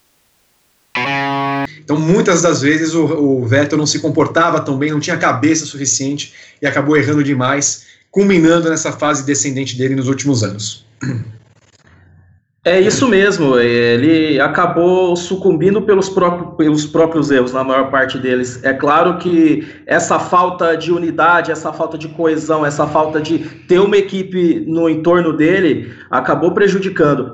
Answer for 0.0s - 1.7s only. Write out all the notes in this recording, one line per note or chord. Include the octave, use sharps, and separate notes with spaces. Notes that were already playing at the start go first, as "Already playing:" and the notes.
B2
C#3